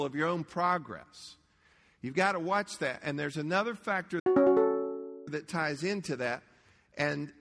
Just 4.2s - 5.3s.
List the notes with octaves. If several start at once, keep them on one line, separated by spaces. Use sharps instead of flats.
F#4
C#4
F#4
A4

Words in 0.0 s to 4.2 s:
of your own progress. You've got to watch that. And there's another factor